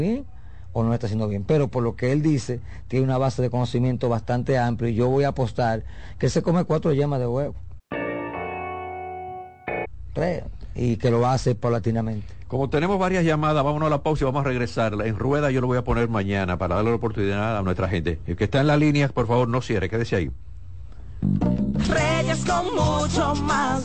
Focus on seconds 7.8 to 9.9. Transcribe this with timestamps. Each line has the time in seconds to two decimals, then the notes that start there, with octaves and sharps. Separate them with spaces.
7.92 A#1 D4 A#4 C#5 A5
8.34 F2 F#4 A4
9.68 A#1 A4 F#5 G#5